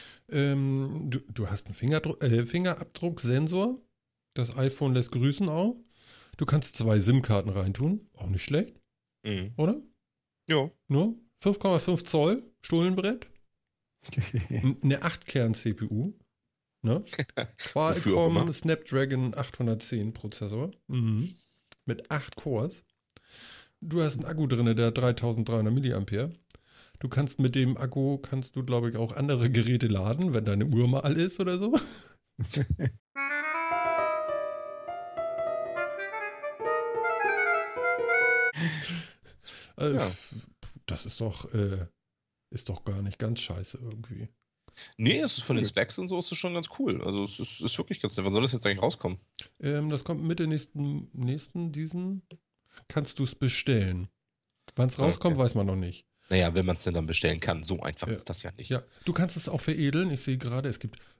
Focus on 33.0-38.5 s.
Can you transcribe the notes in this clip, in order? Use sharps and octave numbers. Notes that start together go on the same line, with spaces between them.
C#4
D4
D#4
E4
F5
E5
D#5
D5
F5
E5
E5
D#5
D#5
F4 D5
G4
A4
G#4
D5
A4
A#4 D#5
A4
F5
E5
G#5
G#4 G5
F#5
F5
E5
B4
F5
A#4
F5
F#5
B4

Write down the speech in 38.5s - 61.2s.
also, Ja. Das ist doch, äh, ist doch gar nicht ganz scheiße irgendwie. Nee, es ist von den. Specs und so ist es schon ganz cool. Also es ist, ist wirklich ganz nett. Wann soll das jetzt eigentlich rauskommen? Ähm, das kommt Mitte nächsten, nächsten, diesen. Kannst du es bestellen. Wann es rauskommt, Okay. weiß man noch nicht. Naja, wenn man es denn dann bestellen kann. So einfach Ja. ist das ja nicht. Ja, du kannst es auch veredeln. Ich sehe gerade, es gibt